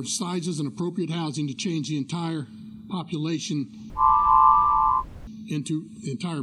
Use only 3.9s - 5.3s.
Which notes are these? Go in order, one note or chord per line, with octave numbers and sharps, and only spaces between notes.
A5 B5 C6 D6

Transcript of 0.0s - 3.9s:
sizes and appropriate housing to change the entire population